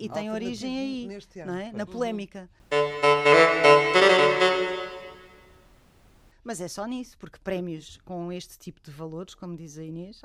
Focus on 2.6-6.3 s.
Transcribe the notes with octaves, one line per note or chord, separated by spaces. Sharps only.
D3
D3
D3
E3
D3
F#3
G3
F#3
D3
F#3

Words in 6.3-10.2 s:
Mas é só nisso, porque prémios com este tipo de valores, como diz a Inês,